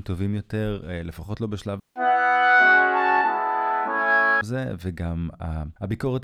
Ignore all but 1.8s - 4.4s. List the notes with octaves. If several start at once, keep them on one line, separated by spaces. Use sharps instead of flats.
B3 E4 F#5
G#3 C#4 F#4
A5
G#3 B3 E4 A5
A3 C#4 E4 G#5